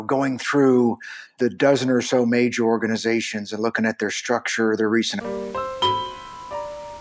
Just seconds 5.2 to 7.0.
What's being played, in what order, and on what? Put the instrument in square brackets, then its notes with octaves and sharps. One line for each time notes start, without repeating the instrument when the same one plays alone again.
[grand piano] G3 A#3
C5 E6
[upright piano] B5 G7
[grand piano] D5 A#5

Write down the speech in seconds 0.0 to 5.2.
going through the dozen or so major organizations and looking at their structure, their recent